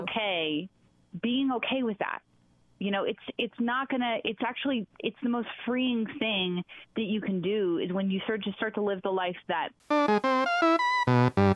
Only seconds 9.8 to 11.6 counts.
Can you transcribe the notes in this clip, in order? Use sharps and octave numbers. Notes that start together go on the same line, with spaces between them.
D4
G#3
C4
F5
E4
B5
B2
G2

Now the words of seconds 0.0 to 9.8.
okay, being okay with that. You know, it's it's not gonna. It's actually it's the most freeing thing that you can do is when you start to start to live the life that